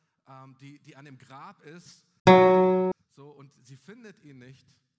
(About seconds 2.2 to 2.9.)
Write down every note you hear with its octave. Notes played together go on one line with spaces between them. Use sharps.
F#3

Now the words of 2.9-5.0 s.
so, und sie findet ihn nicht.